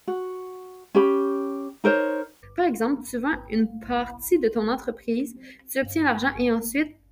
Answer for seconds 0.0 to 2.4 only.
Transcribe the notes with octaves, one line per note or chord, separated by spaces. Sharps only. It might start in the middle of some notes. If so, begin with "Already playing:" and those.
F#4
C#4 G4 B5
D#4 A#4 C5 C#5